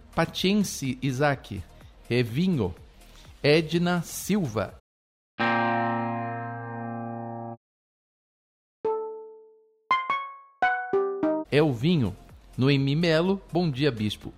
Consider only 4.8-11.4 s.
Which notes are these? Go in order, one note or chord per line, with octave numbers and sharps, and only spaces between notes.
A#2 A#3 C4
A4
C6
C#6
F#5
G4
D#4